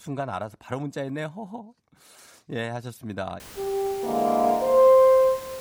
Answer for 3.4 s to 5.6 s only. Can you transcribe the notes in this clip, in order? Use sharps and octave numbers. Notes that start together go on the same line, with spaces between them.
G4
D3 E3 G#3 A#3
C5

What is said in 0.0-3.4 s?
순간 알아서 바로 문자했네요. 허허. 예, 하셨습니다.